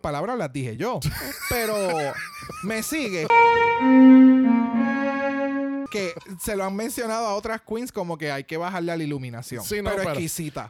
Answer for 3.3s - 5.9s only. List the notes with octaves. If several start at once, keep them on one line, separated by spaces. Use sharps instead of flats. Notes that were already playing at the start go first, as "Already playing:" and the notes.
Already playing: A#4
C4
A#3
C#4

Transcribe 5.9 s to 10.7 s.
que se lo han mencionado a otras queens como que hay que bajarle a la iluminación. Sí, no, pero, pero- exquisita.